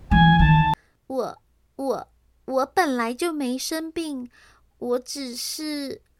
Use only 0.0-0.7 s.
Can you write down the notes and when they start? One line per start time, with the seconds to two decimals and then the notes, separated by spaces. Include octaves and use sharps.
0.11 E3 G#5
0.39 D#3 A5